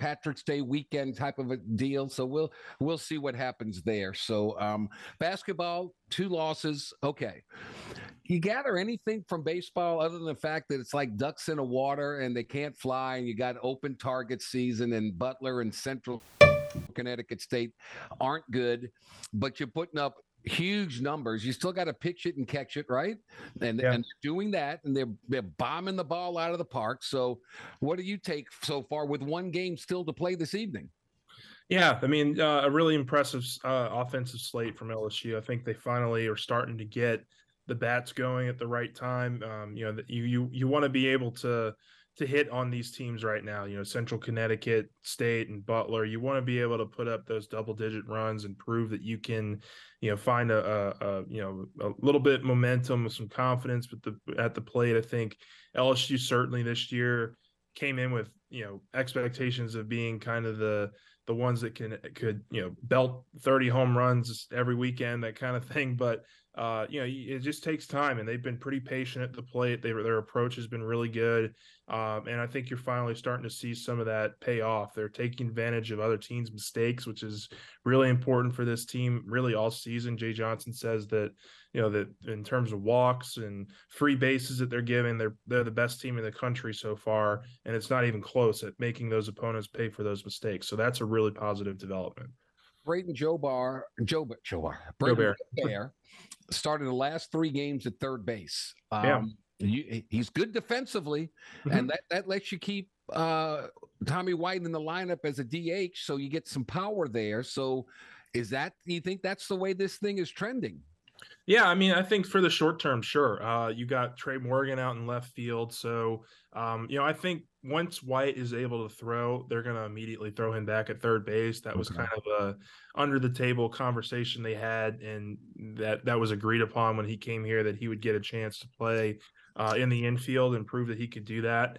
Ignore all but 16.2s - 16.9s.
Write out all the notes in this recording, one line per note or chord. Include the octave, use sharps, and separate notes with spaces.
D5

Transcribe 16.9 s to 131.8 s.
Connecticut State aren't good, but you're putting up huge numbers. You still got to pitch it and catch it, right? And yeah. and doing that, and they're they're bombing the ball out of the park. So, what do you take so far with one game still to play this evening? Yeah, I mean, uh, a really impressive uh, offensive slate from LSU. I think they finally are starting to get the bats going at the right time. Um, you know, you you you want to be able to to hit on these teams right now. You know, Central Connecticut State and Butler. You want to be able to put up those double digit runs and prove that you can, you know, find a, a, a you know a little bit momentum with some confidence with the at the plate. I think LSU certainly this year came in with you know expectations of being kind of the the ones that can could you know belt 30 home runs every weekend that kind of thing but uh, you know, it just takes time, and they've been pretty patient at the plate. They, their approach has been really good, um, and I think you're finally starting to see some of that pay off. They're taking advantage of other teams' mistakes, which is really important for this team. Really, all season, Jay Johnson says that you know that in terms of walks and free bases that they're giving, they're they're the best team in the country so far, and it's not even close at making those opponents pay for those mistakes. So that's a really positive development. Brayden Joe Bar, Joe, Joe Bar, Brayden Joe Bear started the last three games at third base. Um, yeah. You, he's good defensively, mm-hmm. and that, that lets you keep uh, Tommy White in the lineup as a DH, so you get some power there. So, is that do you think that's the way this thing is trending? Yeah, I mean, I think for the short term, sure. Uh, you got Trey Morgan out in left field, so um, you know, I think once White is able to throw, they're going to immediately throw him back at third base. That was kind of a under the table conversation they had, and that that was agreed upon when he came here that he would get a chance to play uh, in the infield and prove that he could do that.